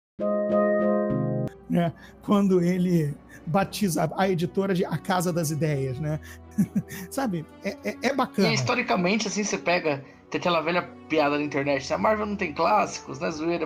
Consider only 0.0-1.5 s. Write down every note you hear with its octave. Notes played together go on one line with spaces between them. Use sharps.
G#3 F4 C5 D#5
G#3 F4 C5 D#5
G#3 F4 C5 D#5
C3 D#3 C4